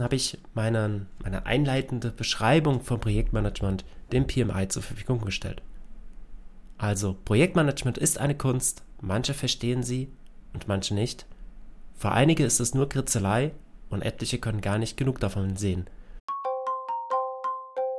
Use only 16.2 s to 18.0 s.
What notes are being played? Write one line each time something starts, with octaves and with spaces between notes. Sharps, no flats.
C#6
C5 G5 C6
C6
A#5
C5 G5 C6
C6
C5 G5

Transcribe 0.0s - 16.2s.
habe ich meine, meine einleitende Beschreibung von Projektmanagement dem PMI zur Verfügung gestellt. Also Projektmanagement ist eine Kunst, manche verstehen sie und manche nicht. Für einige ist es nur Kritzelei und etliche können gar nicht genug davon sehen.